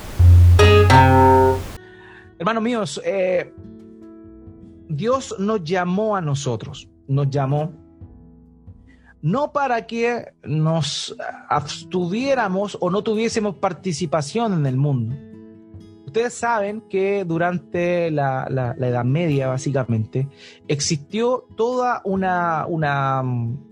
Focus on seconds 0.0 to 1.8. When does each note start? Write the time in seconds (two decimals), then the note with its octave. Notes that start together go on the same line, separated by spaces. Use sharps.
0.19 F2
0.59 F#2 G#3 C#4 G#4
0.90 C3